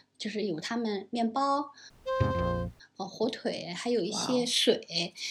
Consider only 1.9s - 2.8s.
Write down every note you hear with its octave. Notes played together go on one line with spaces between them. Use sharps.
C5
E2 G#2 C3
A#1 F2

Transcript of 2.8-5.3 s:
呃，火腿还有一些水，